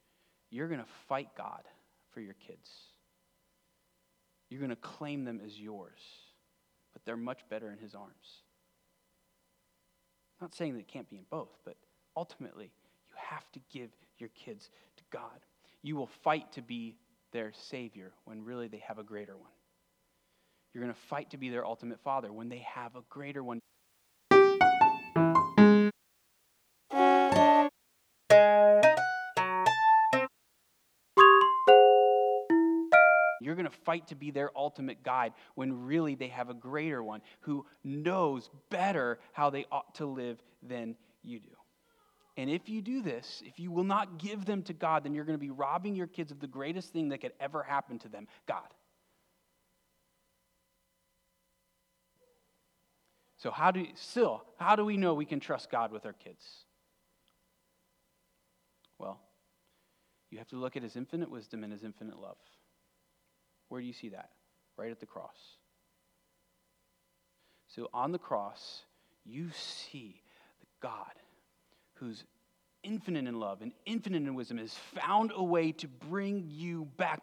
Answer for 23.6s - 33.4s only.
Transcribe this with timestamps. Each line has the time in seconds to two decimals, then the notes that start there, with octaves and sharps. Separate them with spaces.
24.31 G4
24.61 F#5
24.81 A5
25.16 E3
25.35 C6
25.58 G#3
26.93 C#4 F#4
27.32 D4 C#5 D#5 A5
28.30 G#3
28.83 D#4
28.97 F#5
29.37 F#3
29.66 A5
30.13 C4
31.17 G4 C6 C#6 D#6 G#6 F7
31.41 C6
31.67 G#4 C5 F#5 F7
32.50 E4
32.92 D#5 F5 F6 D7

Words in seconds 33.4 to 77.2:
You're going to fight to be their ultimate guide when really they have a greater one who knows better how they ought to live than you do. And if you do this, if you will not give them to God, then you're going to be robbing your kids of the greatest thing that could ever happen to them God. So, how do still, how do we know we can trust God with our kids? Well, you have to look at his infinite wisdom and his infinite love. Where do you see that? Right at the cross. So on the cross, you see the God who's infinite in love and infinite in wisdom has found a way to bring you back.